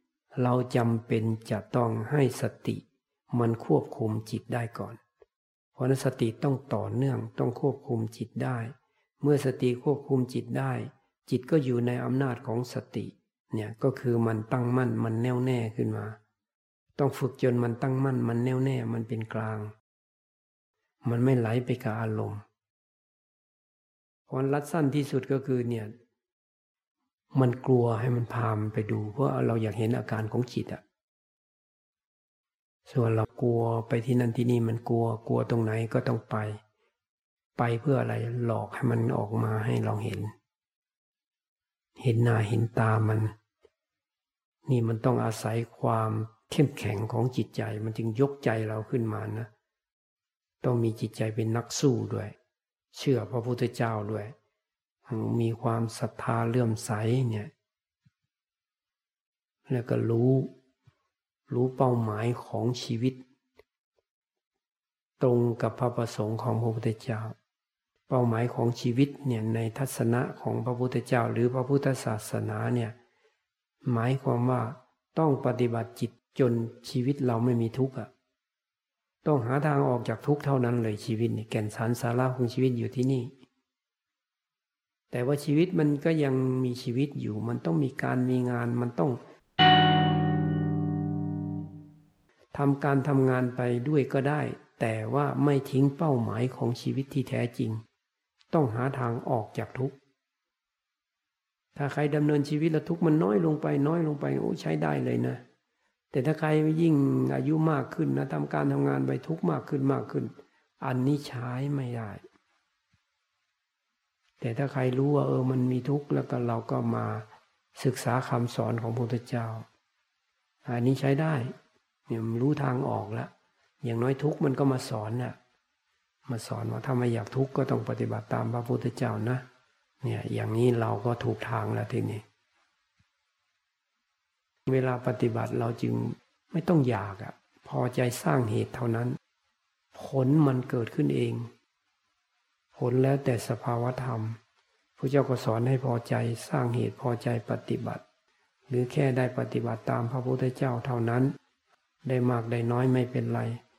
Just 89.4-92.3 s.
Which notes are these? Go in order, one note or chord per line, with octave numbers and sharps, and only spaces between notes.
G2 D#3 F#4 F#5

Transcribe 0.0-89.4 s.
เราจำเป็นจะต้องให้สติมันควบคุมจิตได้ก่อนเพราะนั้นสติต้องต่อเนื่องต้องควบคุมจิตได้เมื่อสติควบคุมจิตได้จิตก็อยู่ในอำนาจของสติเนี่ยก็คือมันตั้งมั่นมันแน่วแน่ขึ้นมาต้องฝึกจนมันตั้งมั่นมันแน่วแน่มันเป็นกลางมันไม่ไหลไปกับอารมณ์ผลรัดสั้นที่สุดก็คือเนี่ยมันกลัวให้มันพามไปดู เพราะเราอยากเห็นอาการของจิตอะส่วนเรากลัวไปที่นั่นที่นี่มันกลัวกลัวตรงไหนก็ต้องไปไปเพื่ออะไรหลอกให้มันออกมาให้เราเห็นเห็นหน้าเห็นตามันนี่มันต้องอาศัยความเข้มแข็งของจิตใจมันจึงยกใจเราขึ้นมานะต้องมีจิตใจเป็นนักสู้ด้วยเชื่อพระพุทธเจ้าด้วยมีความศรัทธาเลื่อมใสเนี่ยแล้วก็รู้รู้เป้าหมายของชีวิตตรงกับพระประสงค์ของพระพุทธเจ้าเป้าหมายของชีวิตเนี่ยในทัศนะของพระพุทธเจ้า หรือพระพุทธศาสนาเนี่ยหมายความว่าต้องปฏิบัติจิตจนชีวิตเราไม่มีทุกข์อะต้องหาทางออกจากทุกข์เท่านั้นเลยชีวิตนี่แก่นสารสาระของชีวิตอยู่ที่นี่แต่ว่าชีวิตมันก็ยังมีชีวิตอยู่ มันต้องมีการมีงาน มันต้อง